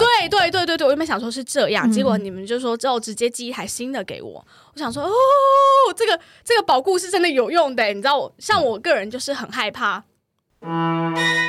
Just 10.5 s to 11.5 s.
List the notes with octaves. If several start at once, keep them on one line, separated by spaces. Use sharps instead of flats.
E3
B4 A#6